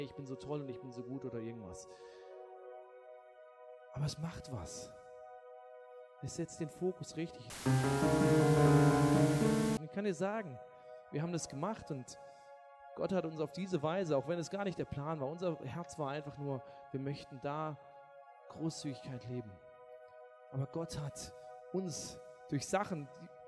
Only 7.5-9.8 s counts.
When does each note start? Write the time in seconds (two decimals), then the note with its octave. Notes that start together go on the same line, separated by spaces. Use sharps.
7.66 C3
7.84 C#3
8.02 D#3
8.21 D#3
8.40 D3
8.57 D3
8.65 C#3
8.91 D3
9.15 D#3
9.41 A3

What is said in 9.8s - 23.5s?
Und ich kann dir sagen, wir haben das gemacht und Gott hat uns auf diese Weise, auch wenn es gar nicht der Plan war, unser Herz war einfach nur, wir möchten da Großzügigkeit leben. Aber Gott hat uns durch Sachen, die,